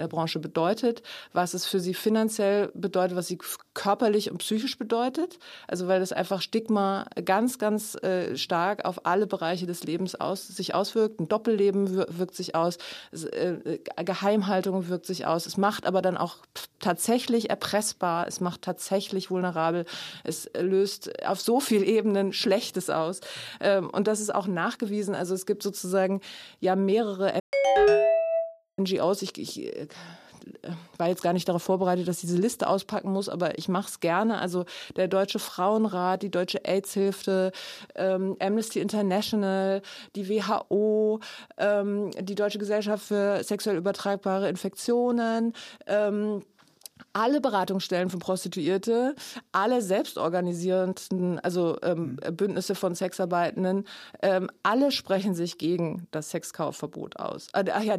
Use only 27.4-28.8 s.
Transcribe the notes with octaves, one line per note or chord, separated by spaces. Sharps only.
C#5
G5
G#4
E5